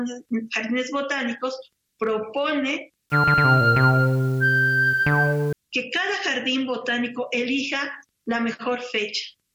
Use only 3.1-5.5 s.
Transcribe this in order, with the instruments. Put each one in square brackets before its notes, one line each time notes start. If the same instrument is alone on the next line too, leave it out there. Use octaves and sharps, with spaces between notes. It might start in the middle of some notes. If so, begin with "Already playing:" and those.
[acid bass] D3 [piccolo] F6
[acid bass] D3
D3
C3
A#2
C3
[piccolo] G6
[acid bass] D3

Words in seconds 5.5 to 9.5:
que cada jardín botánico elija la mejor fecha.